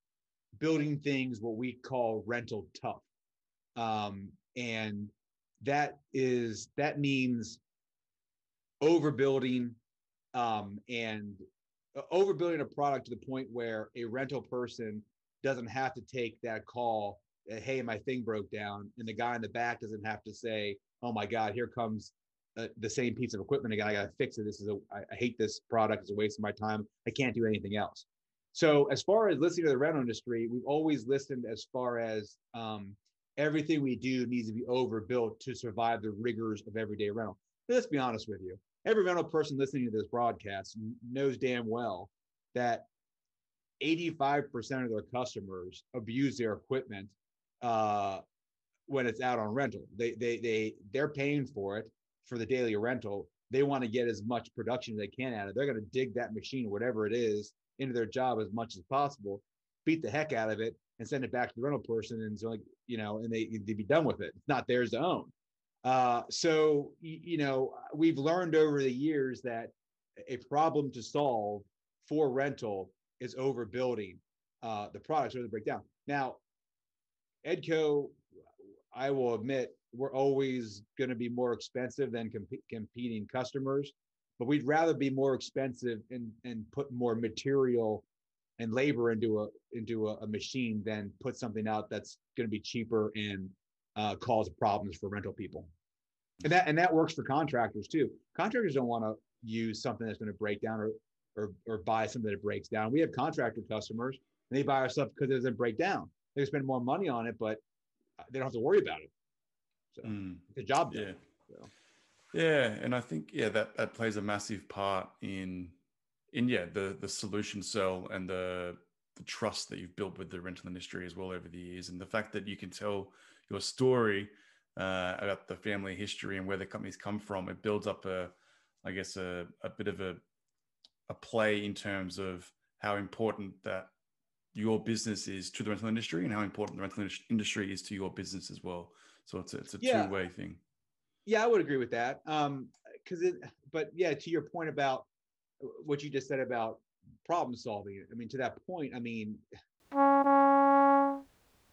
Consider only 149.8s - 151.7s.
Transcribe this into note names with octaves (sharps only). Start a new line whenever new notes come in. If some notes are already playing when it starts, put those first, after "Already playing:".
C#4
C#4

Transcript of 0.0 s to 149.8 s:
building things what we call rental tough um, and that is that means overbuilding um, and uh, overbuilding a product to the point where a rental person doesn't have to take that call hey my thing broke down and the guy in the back doesn't have to say oh my god here comes uh, the same piece of equipment again. I gotta fix it. This is a I, I hate this product. It's a waste of my time. I can't do anything else. So as far as listening to the rental industry we've always listened as far as um, everything we do needs to be overbuilt to survive the rigors of everyday rental but let's be honest with you every rental person listening to this broadcast knows damn well that 85% of their customers abuse their equipment uh, when it's out on rental. They they they they're paying for it for the daily rental. They want to get as much production as they can out of it. They're going to dig that machine, whatever it is, into their job as much as possible, beat the heck out of it, and send it back to the rental person, and so like you know, and they they'd be done with it. It's not theirs to own. Uh, so, you know, we've learned over the years that a problem to solve for rental is overbuilding uh, the products or the breakdown. Now, Edco, I will admit, we're always going to be more expensive than comp- competing customers, but we'd rather be more expensive and, and put more material and labor into a into a, a machine than put something out that's going to be cheaper and uh, cause problems for rental people. And that and that works for contractors too. Contractors don't want to use something that's going to break down or or or buy something that breaks down. We have contractor customers and they buy our stuff because it doesn't break down. They spend more money on it, but they don't have to worry about it. So mm. the job done. Yeah. So. Yeah, and I think yeah that that plays a massive part in in yeah the the solution cell and the the trust that you've built with the rental industry as well over the years, and the fact that you can tell your story uh, about the family history and where the companies come from. It builds up a, I guess, a, a bit of a a play in terms of how important that your business is to the rental industry and how important the rental industry is to your business as well. So it's a, it's a yeah. two way thing. Yeah, I would agree with that. Um, because it, but yeah, to your point about what you just said about problem solving. I mean, to that point, I mean,